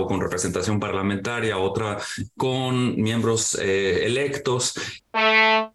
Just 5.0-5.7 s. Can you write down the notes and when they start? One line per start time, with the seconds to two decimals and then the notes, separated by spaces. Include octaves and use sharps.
5.15 A3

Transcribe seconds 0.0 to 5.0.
o con representación parlamentaria, otra con miembros eh, electos.